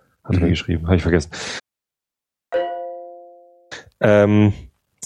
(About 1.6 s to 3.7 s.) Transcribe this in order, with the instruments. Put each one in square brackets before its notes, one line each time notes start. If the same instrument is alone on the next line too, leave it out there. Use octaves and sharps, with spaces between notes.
[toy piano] F4 C5 F5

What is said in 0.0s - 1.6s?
Hat er Mhm. mir geschrieben, habe ich vergessen.